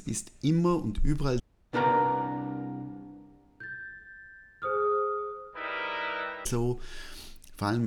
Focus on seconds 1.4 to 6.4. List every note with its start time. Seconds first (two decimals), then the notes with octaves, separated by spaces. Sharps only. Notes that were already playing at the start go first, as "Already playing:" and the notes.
1.73 C2 D4 A#4 B4 A#5
3.60 G6 A6
4.62 G#4 C5 D#6 F6
5.56 G3 D#4 E4 A#4 B4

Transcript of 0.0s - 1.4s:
ist immer und überall